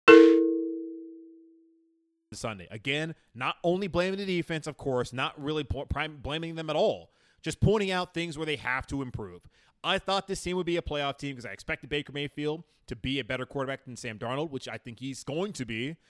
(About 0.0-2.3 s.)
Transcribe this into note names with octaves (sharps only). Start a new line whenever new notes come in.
E4 A4 A#4